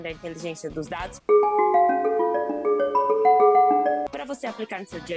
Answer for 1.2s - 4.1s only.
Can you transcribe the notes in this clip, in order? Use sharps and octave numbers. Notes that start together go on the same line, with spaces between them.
G#4
G#5
F#4
F5
C#4
A4
F4
D5
D4
G#4
C#5
B5
A4
F#5
G#4
F#5
D4
D5